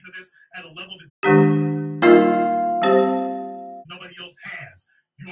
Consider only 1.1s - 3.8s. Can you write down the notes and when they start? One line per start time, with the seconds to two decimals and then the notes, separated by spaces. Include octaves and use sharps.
1.23 D#3 G#3 D4 G4
2.02 G3 A#3 D#4 F4 A#4 D#5
2.82 G3 C4 G4 C5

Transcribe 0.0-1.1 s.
into this at a level that